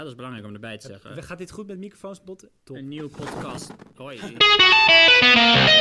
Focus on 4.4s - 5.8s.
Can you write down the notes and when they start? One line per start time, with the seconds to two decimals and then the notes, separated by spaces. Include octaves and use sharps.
4.41 G#4
4.60 F#4
4.72 A5
4.89 E4
5.08 B4
5.22 B3
5.36 A#3
5.54 C2
5.67 D#5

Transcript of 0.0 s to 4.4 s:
Dat is belangrijk om erbij te zeggen. Gaat dit goed met microfoons, Botten? Top. Een nieuw podcast... Hoi.